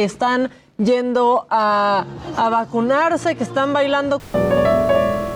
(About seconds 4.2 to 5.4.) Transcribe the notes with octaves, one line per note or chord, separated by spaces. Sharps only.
E1 E2 B2 F#3 D5
C#5
D5
E5
C#5
D5